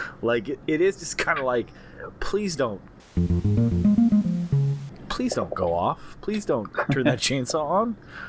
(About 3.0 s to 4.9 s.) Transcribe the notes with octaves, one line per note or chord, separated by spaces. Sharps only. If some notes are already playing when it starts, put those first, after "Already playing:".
F2
F2
G#2
A#2
F2
G#3
A#3
G#3
F3
C#3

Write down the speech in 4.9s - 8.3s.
please don't go off. Please don't turn that chainsaw on.